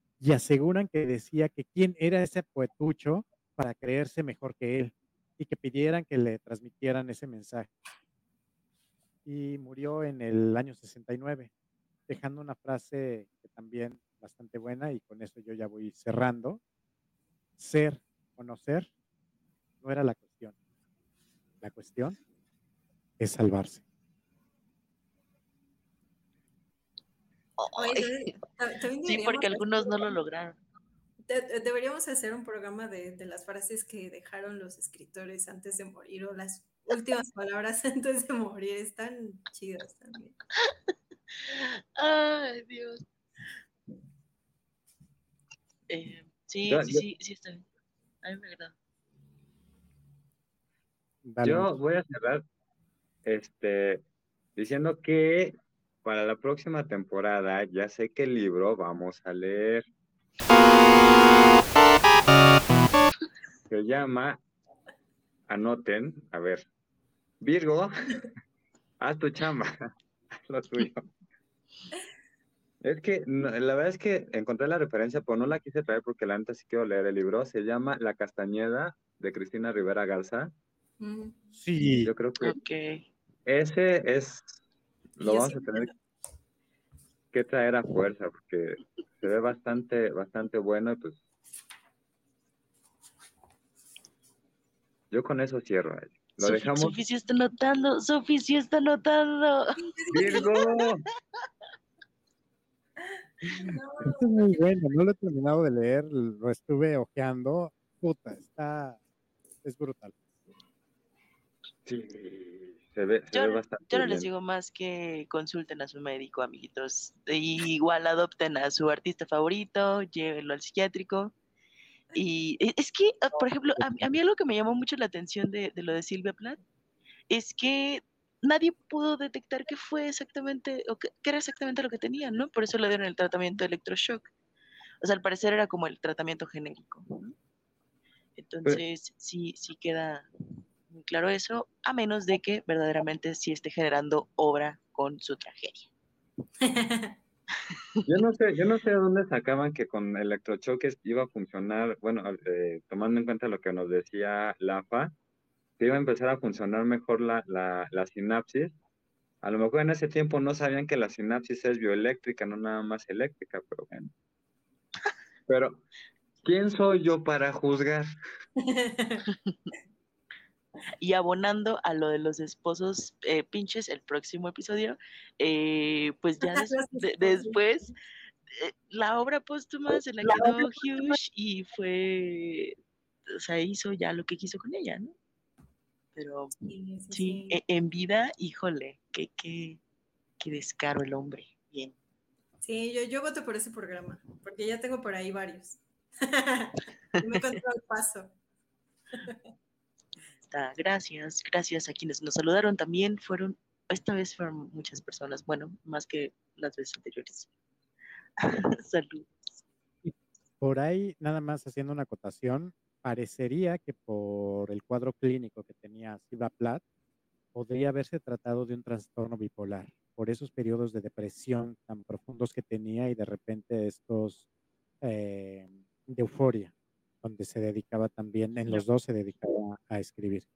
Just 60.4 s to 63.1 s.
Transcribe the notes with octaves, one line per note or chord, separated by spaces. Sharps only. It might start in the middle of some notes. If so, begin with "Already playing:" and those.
A#3 B3 F4 F#4 G#4
D4 A4 A#4 E5 F#5 C6
G4 G#4 G#5 A#5 B5
C#3 F#4 D5 D#5 F6
B2 E3
D4 C#5